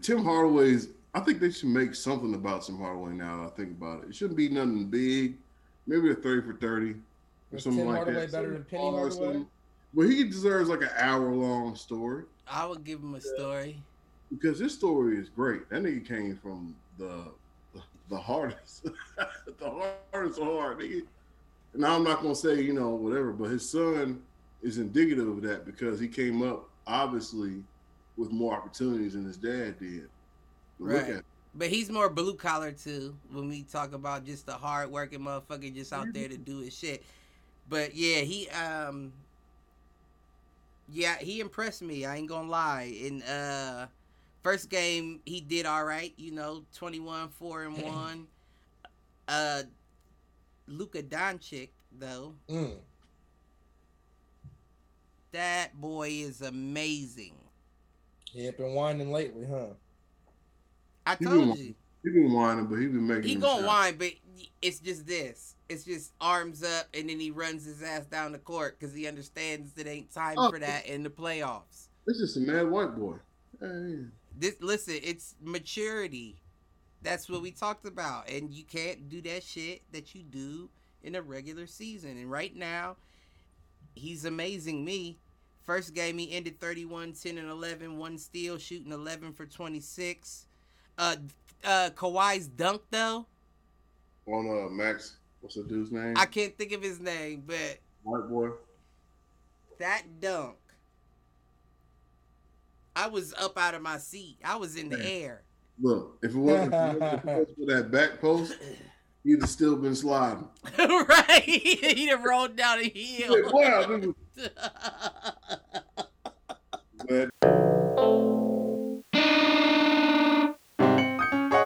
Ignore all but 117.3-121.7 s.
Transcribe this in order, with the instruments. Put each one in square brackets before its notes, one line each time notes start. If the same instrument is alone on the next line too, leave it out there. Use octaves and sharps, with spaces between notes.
[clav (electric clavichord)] B1 [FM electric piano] D3 F3
[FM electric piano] A3 C4
[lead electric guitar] D4 D#4
[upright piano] G#2 C3 G3 C4
C4 C#7 F#7
D#6 G6 C#7
C#4
G#4 C#5 D#5 F#5